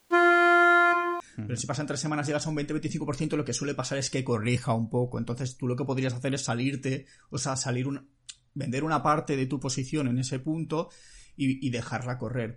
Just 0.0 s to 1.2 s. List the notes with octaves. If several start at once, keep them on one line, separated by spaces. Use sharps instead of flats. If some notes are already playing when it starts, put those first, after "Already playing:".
F4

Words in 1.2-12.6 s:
Pero si pasan tres semanas y llegas a un 20-25%, lo que suele pasar es que corrija un poco. Entonces tú lo que podrías hacer es salirte, o sea, salir un, vender una parte de tu posición en ese punto y, dejarla correr.